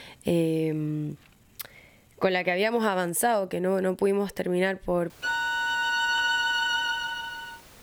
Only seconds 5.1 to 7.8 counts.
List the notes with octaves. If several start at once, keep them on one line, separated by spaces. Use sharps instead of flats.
A#5 F#6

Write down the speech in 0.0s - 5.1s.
em, con la que habíamos avanzado, que no, no pudimos terminar por